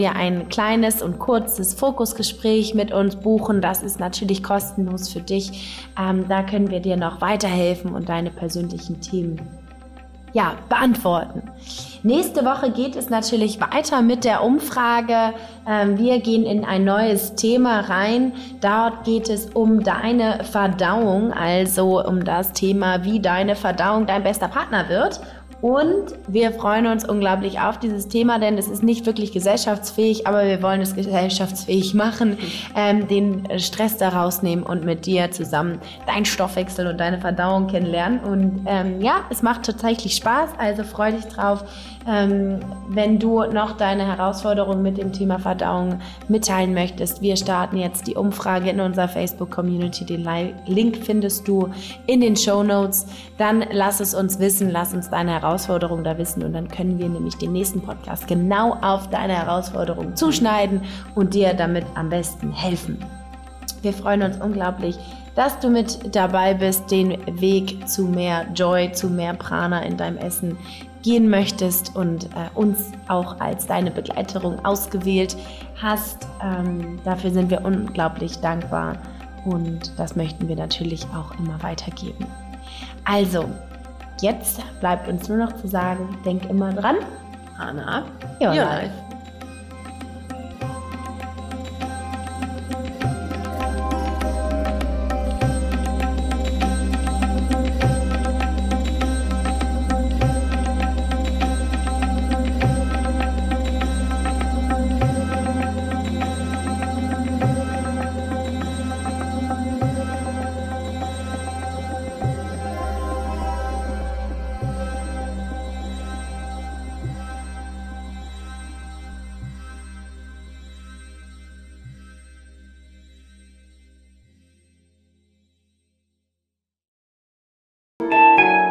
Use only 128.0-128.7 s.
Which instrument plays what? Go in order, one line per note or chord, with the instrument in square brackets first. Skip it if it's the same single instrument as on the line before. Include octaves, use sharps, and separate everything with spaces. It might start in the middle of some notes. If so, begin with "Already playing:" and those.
Already playing: [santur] A#3 D4 E4 A4
[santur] E5 [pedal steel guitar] A5
[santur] F#3 [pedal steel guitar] G#5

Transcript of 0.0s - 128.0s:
dir ein kleines und kurzes Fokusgespräch mit uns buchen. Das ist natürlich kostenlos für dich. Ähm, da können wir dir noch weiterhelfen und deine persönlichen Themen ja, beantworten. Nächste Woche geht es natürlich weiter mit der Umfrage. Ähm, wir gehen in ein neues Thema rein. Dort geht es um deine Verdauung, also um das Thema, wie deine Verdauung dein bester Partner wird. Und wir freuen uns unglaublich auf dieses Thema, denn es ist nicht wirklich gesellschaftsfähig, aber wir wollen es gesellschaftsfähig machen, ähm, den Stress da rausnehmen und mit dir zusammen deinen Stoffwechsel und deine Verdauung kennenlernen. Und ähm, ja, es macht tatsächlich Spaß, also freu dich drauf, ähm, wenn du noch deine Herausforderungen mit dem Thema Verdauung mitteilen möchtest. Wir starten jetzt die Umfrage in unserer Facebook-Community. Den Link findest du in den Show Notes. Dann lass es uns wissen, lass uns deine Herausforderungen Herausforderung da wissen und dann können wir nämlich den nächsten Podcast genau auf deine Herausforderung zuschneiden und dir damit am besten helfen. Wir freuen uns unglaublich, dass du mit dabei bist, den Weg zu mehr Joy, zu mehr Prana in deinem Essen gehen möchtest und äh, uns auch als deine Begleiterung ausgewählt hast. Ähm, dafür sind wir unglaublich dankbar und das möchten wir natürlich auch immer weitergeben. Also, Jetzt bleibt uns nur noch zu sagen, denk immer dran. Hanna, your, your life. life.